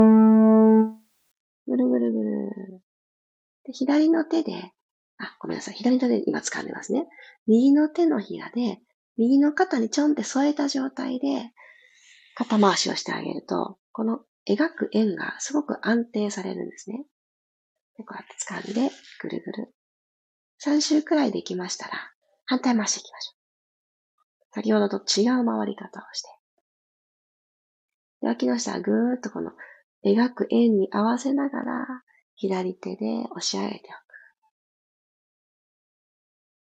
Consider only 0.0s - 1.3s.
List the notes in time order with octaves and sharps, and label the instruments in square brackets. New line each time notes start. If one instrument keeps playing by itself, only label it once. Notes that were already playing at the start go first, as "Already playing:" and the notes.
Already playing: [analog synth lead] A3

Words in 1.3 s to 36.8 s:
ぐるぐるぐる。で左の手であ、ごめんなさい。左の手で今掴んでますね。右の手のひらで、右の肩にちょんって添えた状態で、肩回しをしてあげると、この描く円がすごく安定されるんですね。でこうやって掴んで、ぐるぐる。3周くらいできましたら、反対回していきましょう。先ほどと違う回り方をして。で脇の下はぐーっとこの描く円に合わせながら、左手で押し上げておく。